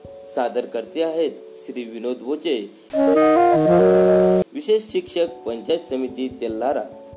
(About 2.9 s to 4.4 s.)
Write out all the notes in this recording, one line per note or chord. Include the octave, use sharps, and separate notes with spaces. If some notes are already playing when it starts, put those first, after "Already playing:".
C#4 D#5
A#4
D#4
F#5
F4 F#5
D#3 D#5
F3 D#5
F#3 A#4
D#5
D#5
F#5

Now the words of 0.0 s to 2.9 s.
सादर करते आहेत श्री विनोद बोचे.